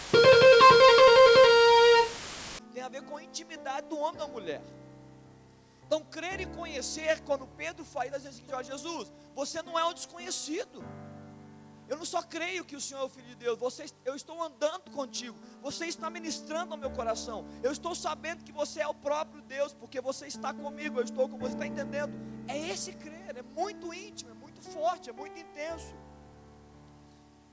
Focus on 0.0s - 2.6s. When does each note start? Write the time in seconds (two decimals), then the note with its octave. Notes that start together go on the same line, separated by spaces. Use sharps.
0.14 A#4
0.25 C5
0.33 A#4
0.42 C5
0.52 A#4
0.61 C5
0.71 A#4
0.80 C5
0.88 A#4
0.98 C5
1.07 A#4
1.16 C5
1.26 A#4
1.35 C5
1.44 A#4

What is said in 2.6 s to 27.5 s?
tem a ver com a intimidade do homem e da mulher. Então, crer e conhecer, quando Pedro ele diz assim: ó, Jesus, você não é um desconhecido. Eu não só creio que o Senhor é o Filho de Deus, você, eu estou andando contigo, você está ministrando ao meu coração, eu estou sabendo que você é o próprio Deus, porque você está comigo, eu estou com você, está entendendo? É esse crer, é muito íntimo, é muito forte, é muito intenso.